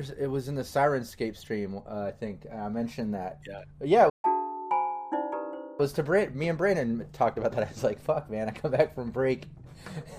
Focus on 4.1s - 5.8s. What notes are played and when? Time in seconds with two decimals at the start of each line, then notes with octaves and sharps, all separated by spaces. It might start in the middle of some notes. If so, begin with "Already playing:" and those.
4.24 D4 F#4 G#4 A4 F5 A5
4.71 C5 G#5 A#5 B5
5.12 C#4 D#4 E4 C5 D5
5.32 G4 A4 B4 D5 A#5
5.53 C5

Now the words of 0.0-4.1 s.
it was in the Syrinscape stream. Uh, I think I mentioned that. Yeah. Yeah, it